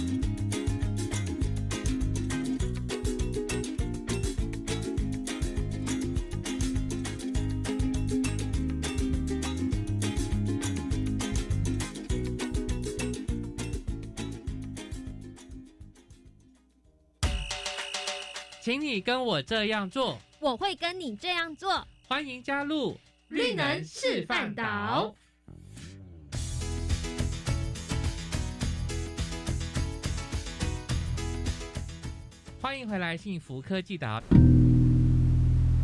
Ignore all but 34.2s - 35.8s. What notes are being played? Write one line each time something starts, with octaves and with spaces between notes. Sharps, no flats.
E1 D#4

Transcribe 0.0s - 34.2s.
跟我这样做，我会跟你这样做。欢迎加入绿能示范岛。欢迎回来，幸福科技岛。